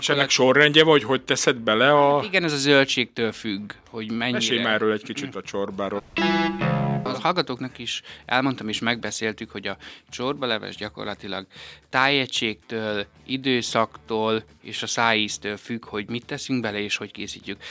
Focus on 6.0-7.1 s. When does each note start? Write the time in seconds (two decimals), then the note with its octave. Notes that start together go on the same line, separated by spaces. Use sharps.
6.18 G3 E4 F4 G#5
6.61 C#2 E3 C5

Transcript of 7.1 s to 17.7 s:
A hallgatóknak is elmondtam és megbeszéltük, hogy a csorbaleves gyakorlatilag tájegységtől, időszaktól és a szájíztől függ, hogy mit teszünk bele és hogy készítjük.